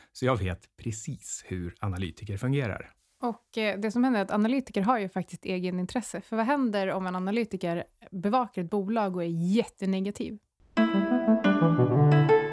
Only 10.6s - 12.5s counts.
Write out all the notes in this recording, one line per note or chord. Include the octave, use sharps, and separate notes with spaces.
A3 E4
G3
B3
A3
G3 D4
E3
B2
B2
D3
E4
A4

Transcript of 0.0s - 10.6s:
Så jag vet precis hur analytiker fungerar. Och eh, det som händer är att analytiker har ju faktiskt egenintresse. För vad händer om en analytiker bevakar ett bolag och är jättenegativ?